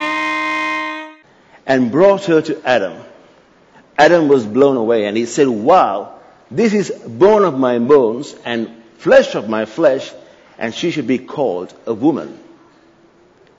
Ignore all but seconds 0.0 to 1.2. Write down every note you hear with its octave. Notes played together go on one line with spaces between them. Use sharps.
D#4 C6